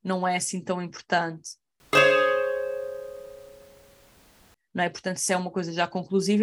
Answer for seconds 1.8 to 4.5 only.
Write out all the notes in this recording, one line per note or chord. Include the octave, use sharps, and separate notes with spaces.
G#4 C5 C#5